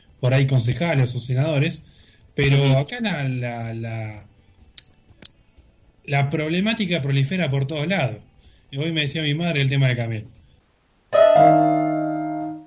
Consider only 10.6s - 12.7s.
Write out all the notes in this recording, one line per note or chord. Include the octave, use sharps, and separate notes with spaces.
D4 D#5 E5
D#3 F5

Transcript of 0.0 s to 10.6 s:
por ahí concejales o senadores, pero acá la, la, la, la problemática prolifera por todos lados. Hoy me decía mi madre el tema de Camet.